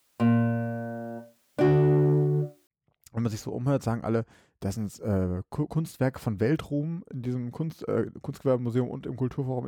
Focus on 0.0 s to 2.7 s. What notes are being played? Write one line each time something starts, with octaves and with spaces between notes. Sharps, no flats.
A#2
D3 D4 F#4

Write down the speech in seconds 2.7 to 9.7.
wenn man sich so umhört, sagen alle, das sind äh, Ku- Kunstwerke von Weltruhm in diesem Kunst, äh, Kunstgewerbemuseum und im Kulturforum